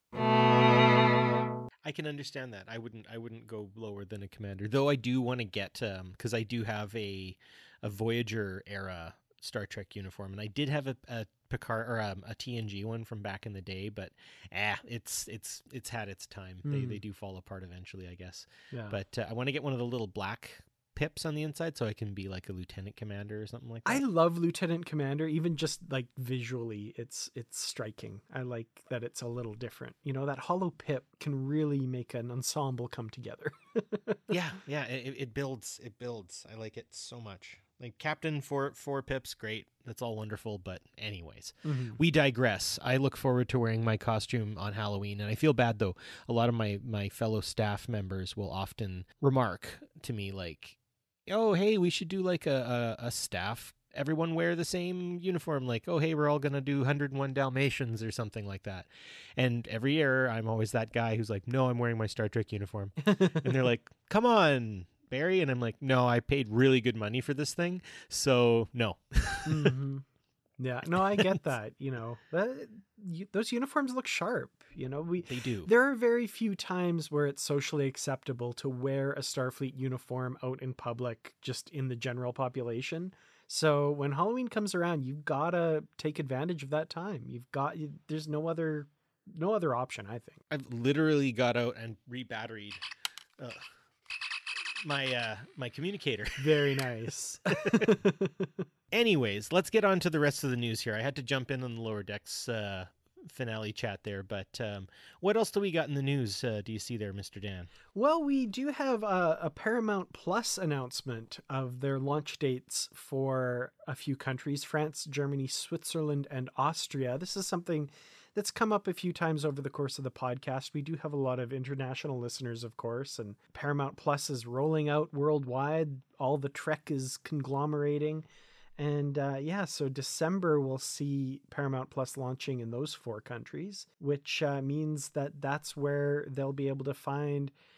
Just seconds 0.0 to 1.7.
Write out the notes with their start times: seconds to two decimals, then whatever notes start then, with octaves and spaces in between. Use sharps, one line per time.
0.16 B2 A3